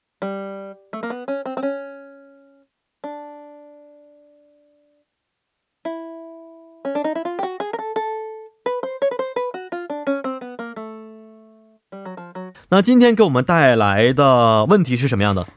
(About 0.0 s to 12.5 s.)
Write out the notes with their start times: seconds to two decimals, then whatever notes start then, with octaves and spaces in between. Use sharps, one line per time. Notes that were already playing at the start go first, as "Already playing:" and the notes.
0.22 G3
0.93 A3
1.03 A#3
1.10 B3
1.28 C#4
1.46 C4
1.57 C4
1.63 C#4
3.04 D4
5.85 E4
6.85 C#4
6.95 D4
7.04 D#4
7.15 E4
7.25 F4
7.39 G4
7.43 F#4
7.60 G#4
7.73 A#4
7.79 A4
7.96 A4
8.66 B4
8.83 C5
9.02 C#5
9.11 B4
9.19 C5
9.36 B4
9.54 F#4
9.72 F4
9.90 D4
10.07 C#4
10.24 C4
10.41 B3
10.59 A#3
10.76 A3
11.92 G3
12.05 F#3
12.17 F3
12.35 F#3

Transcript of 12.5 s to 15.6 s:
那今天给我们带来的问题是什么样的？